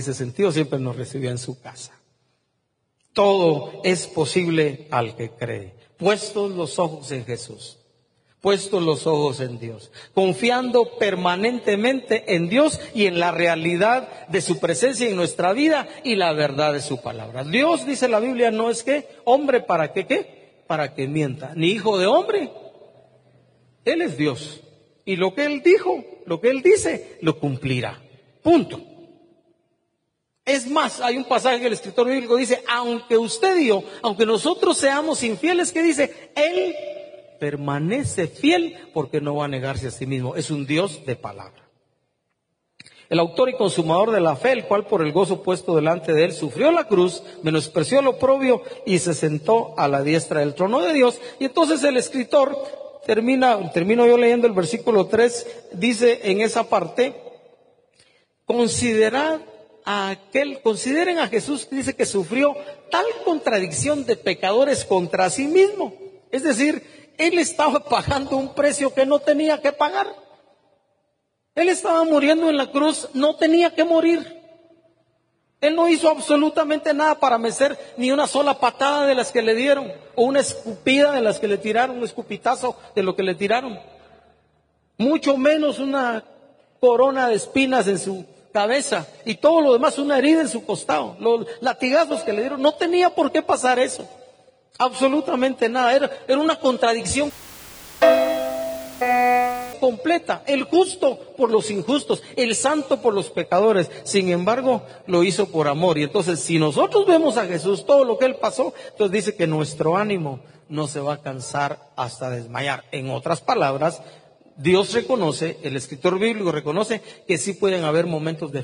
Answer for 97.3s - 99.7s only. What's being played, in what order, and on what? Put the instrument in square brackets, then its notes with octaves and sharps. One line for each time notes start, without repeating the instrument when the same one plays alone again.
[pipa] C4 D#4 E5
[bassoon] B3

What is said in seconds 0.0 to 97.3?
ese sentido, siempre nos recibía en su casa. Todo es posible al que cree. Puestos los ojos en Jesús. Puestos los ojos en Dios. Confiando permanentemente en Dios y en la realidad de su presencia en nuestra vida y la verdad de su palabra. Dios, dice la Biblia, no es que hombre para que qué, para que mienta, ni hijo de hombre él es Dios. Y lo que Él dijo, lo que Él dice, lo cumplirá. Punto. Es más, hay un pasaje que el escritor bíblico dice, aunque usted y yo, aunque nosotros seamos infieles, que dice, Él permanece fiel porque no va a negarse a sí mismo. Es un Dios de palabra. El autor y consumador de la fe, el cual por el gozo puesto delante de él sufrió la cruz, menospreció lo propio y se sentó a la diestra del trono de Dios. Y entonces el escritor termina, termino yo leyendo el versículo 3, dice en esa parte, considerad a aquel, consideren a Jesús dice que sufrió tal contradicción de pecadores contra sí mismo. Es decir, él estaba pagando un precio que no tenía que pagar. Él estaba muriendo en la cruz, no tenía que morir. Él no hizo absolutamente nada para mecer ni una sola patada de las que le dieron, o una escupida de las que le tiraron, un escupitazo de lo que le tiraron. Mucho menos una corona de espinas en su cabeza y todo lo demás, una herida en su costado, los latigazos que le dieron. No tenía por qué pasar eso. Absolutamente nada. Era, era, una contradicción